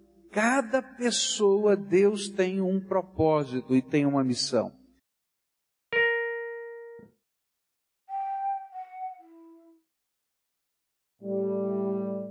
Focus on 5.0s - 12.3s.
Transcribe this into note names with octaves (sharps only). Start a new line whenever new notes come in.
A#4
G5
F#5
E4
A2 G3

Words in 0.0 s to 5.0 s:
cada pessoa Deus tem um propósito e tem uma missão.